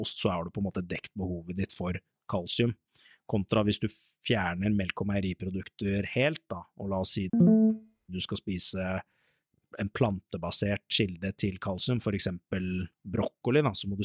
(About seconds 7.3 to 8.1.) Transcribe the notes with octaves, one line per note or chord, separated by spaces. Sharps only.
A#3
F3
A3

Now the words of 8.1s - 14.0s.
du skal spise en plantebasert kilde til kalsium, eksempel brokkoli, da, så må du